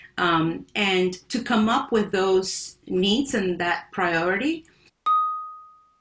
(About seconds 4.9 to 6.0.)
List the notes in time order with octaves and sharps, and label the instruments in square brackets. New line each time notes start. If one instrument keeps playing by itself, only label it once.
[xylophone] D#6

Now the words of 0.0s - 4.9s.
Um, and to come up with those needs and that priority,